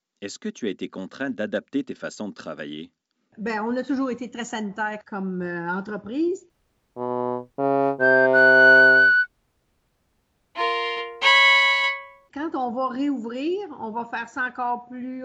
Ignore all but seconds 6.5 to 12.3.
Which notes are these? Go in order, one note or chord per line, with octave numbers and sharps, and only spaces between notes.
B2
C#3
C3 G6
F#6
F4 A#4
C#5 B5